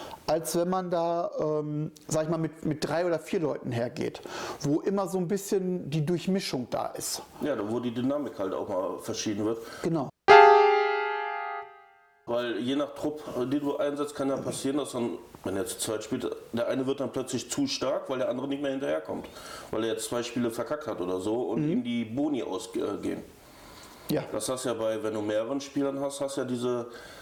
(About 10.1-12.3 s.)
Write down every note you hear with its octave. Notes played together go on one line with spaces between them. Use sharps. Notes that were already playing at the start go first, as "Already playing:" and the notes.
G4 G#4 F5 A5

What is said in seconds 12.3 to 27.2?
Weil je nach Trupp, den du einsetzt, kann ja passieren, dass dann, wenn er jetzt zu zweit spielt, der eine wird dann plötzlich zu stark, weil der andere nicht mehr hinterherkommt. Weil er jetzt zwei Spiele verkackt hat oder so und ihm die Boni ausgehen. Ja. Das hast ja bei, wenn du mehreren Spielern hast, hast ja diese,